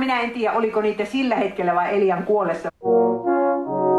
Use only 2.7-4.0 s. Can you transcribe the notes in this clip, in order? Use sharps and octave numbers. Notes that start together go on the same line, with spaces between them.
A#2 F#3 A#3 F#4 A#4
C#4 F4
C#3 F#3 D#4 F#4